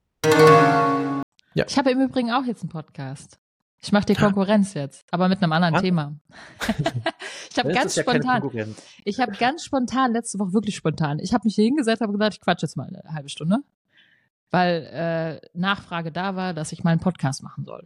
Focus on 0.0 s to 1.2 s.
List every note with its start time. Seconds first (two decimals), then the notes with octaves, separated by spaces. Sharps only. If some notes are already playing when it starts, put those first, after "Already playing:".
0.24 D#3
0.31 D4
0.39 F#4
0.47 C#3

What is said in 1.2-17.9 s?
Ja. Ich habe im Übrigen auch jetzt einen Podcast. Ich mache dir. Konkurrenz jetzt, aber mit einem anderen Ah. Thema. ich habe ganz ja spontan, ich habe ganz spontan letzte Woche wirklich spontan. Ich habe mich hier hingesetzt, habe gesagt, ich quatsch jetzt mal eine halbe Stunde, weil äh, Nachfrage da war, dass ich mal einen Podcast machen soll.